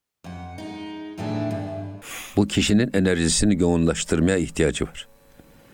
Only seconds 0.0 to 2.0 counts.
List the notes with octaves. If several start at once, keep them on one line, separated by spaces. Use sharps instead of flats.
F2 F#5
G#3 D#4
E2 A2 D#3 D4 G#4 E5
G2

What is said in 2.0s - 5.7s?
bu kişinin enerjisini yoğunlaştırmaya ihtiyacı var.